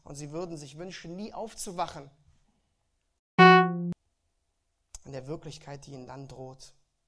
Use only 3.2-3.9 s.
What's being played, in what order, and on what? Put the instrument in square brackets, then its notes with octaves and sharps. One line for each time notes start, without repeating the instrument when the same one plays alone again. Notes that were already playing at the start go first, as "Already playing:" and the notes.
[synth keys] F3 [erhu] F#4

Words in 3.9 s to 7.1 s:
in der Wirklichkeit, die ihnen dann droht.